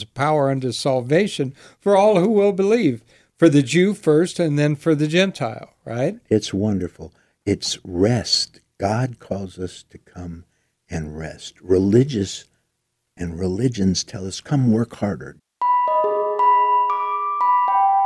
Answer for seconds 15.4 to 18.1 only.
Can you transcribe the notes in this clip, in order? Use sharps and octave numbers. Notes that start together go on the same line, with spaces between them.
B5
D#5
G#4
B5
D6
B5
G5